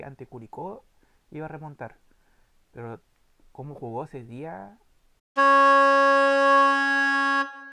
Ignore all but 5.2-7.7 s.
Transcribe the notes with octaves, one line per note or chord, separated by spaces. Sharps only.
C#4 C#5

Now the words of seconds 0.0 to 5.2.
ante Curicó iba a remontar. Pero como jugó ese día,